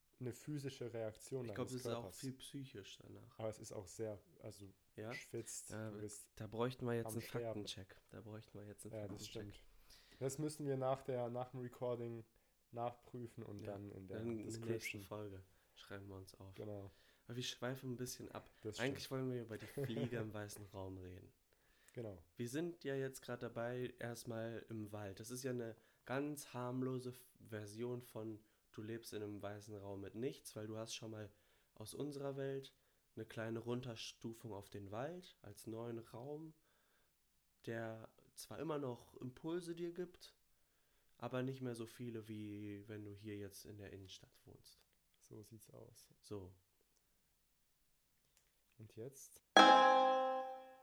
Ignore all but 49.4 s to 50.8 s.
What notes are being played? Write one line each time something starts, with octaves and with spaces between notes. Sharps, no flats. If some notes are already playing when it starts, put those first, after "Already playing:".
C4 G#5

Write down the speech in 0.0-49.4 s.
eine physische Reaktion Ich glaube, es ist auch viel psychisch danach. Aber es ist auch sehr, also Ja? schwitzt, Ja, du Da bräuchten wir jetzt einen Sterben. Faktencheck. Da bräuchten wir jetzt einen ja, das Faktencheck. stimmt. Das müssen wir nach der, nach dem Recording nachprüfen und Ja, dann in der in der nächsten Description. Folge schreiben wir uns auf. Genau, Aber wir schweifen ein bisschen ab. Eigentlich wollen wir über die Fliege im weißen Raum reden. Genau. Wir sind ja jetzt gerade dabei, erstmal im Wald. Das ist ja eine ganz harmlose Version von du lebst in einem weißen Raum mit nichts, weil du hast schon mal aus unserer Welt eine kleine Runterstufung auf den Wald als neuen Raum, der zwar immer noch Impulse dir gibt, aber nicht mehr so viele, wie wenn du hier jetzt in der Innenstadt wohnst. So sieht's aus. So, Und jetzt?